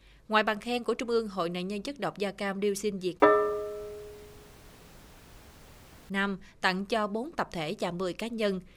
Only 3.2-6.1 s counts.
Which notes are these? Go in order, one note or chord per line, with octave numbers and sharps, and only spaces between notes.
G#4 D#5 E6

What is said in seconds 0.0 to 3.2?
Ngoài bằng khen của Trung ương Hội nạn nhân chất độc da cam dioxin Việt